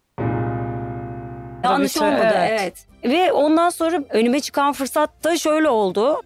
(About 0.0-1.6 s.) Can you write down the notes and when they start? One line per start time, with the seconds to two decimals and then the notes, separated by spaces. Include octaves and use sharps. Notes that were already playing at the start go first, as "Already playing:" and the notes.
0.18 C2 A#2 G#3 D#4